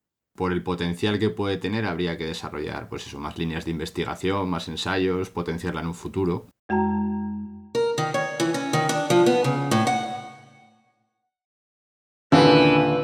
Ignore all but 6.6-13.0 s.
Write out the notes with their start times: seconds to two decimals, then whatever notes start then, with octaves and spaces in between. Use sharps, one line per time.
6.69 F2 G#3 F#4 A5 A#5
7.75 A#4
7.98 D#3
8.14 C#5
8.40 E3
8.54 C#4
8.73 D#3
8.89 D4
9.10 F3
9.26 B3
9.44 C#3
9.71 A2
9.87 F#5
12.32 D#2 A#2 D3 E3 C#4 D4 B4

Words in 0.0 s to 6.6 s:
por el potencial que puede tener habría que desarrollar? Pues eso, más líneas de investigación, más ensayos, potenciarla en un futuro.